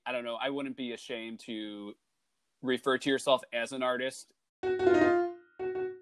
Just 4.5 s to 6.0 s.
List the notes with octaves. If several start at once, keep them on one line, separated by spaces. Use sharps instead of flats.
F#4
F#4
F4
D#4
F4
F#4
F#4